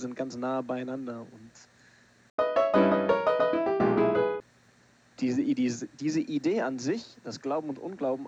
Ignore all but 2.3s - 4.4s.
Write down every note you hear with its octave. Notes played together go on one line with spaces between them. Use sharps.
B4 D#5
C#5 E5
G2 G3 C#4 E4 B4 D#5
B4 D#5
A#4 C#5
B4 D#5
B4 D#5
E4
G4
B1 A#2 G#3 G4
E4 G#4
G#4 B4